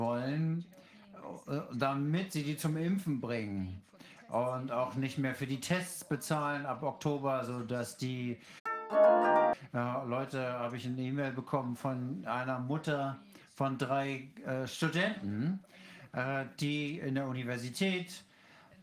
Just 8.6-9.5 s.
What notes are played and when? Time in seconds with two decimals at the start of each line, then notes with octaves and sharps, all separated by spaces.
8.65 A4
8.90 G#3 A3 C#4 D4
9.04 A#3 F4 B4 G#5
9.22 D#3 G4 D#5 A#5
9.36 A#3 A#4 D6